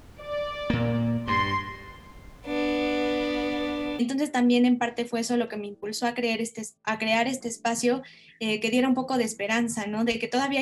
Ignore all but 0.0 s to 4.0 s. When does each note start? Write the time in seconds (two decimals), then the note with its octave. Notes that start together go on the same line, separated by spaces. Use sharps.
0.19 D5
0.70 A#2 A#3
1.27 G2 C6
2.47 B3 D4